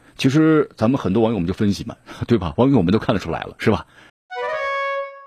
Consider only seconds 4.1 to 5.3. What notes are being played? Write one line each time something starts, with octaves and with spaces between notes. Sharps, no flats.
F#5
B4
D5
D#5
C#5